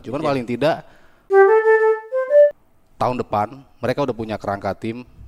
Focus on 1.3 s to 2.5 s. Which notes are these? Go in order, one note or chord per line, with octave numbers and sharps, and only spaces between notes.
G4
A4
A4
A4
C5
D5